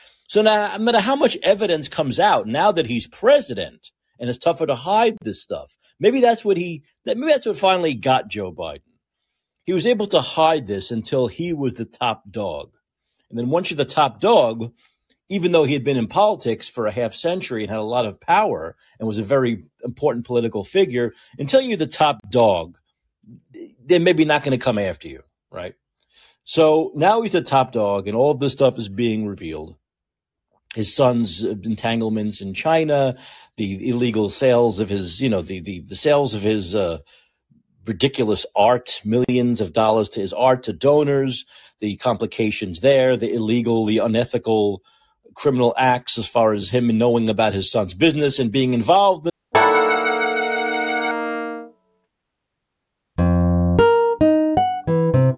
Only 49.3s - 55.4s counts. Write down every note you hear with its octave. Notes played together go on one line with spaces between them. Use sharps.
F#3 G3 A#3 D#4 E4 A4 F#5
F2
A#4
D#4
F#5
E3
C3